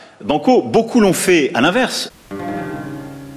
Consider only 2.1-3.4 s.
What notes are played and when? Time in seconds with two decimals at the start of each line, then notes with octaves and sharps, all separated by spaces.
2.31 G2
2.39 F3
2.48 D#3
2.56 C#3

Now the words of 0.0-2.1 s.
Banco, beaucoup l'ont fait à l'inverse.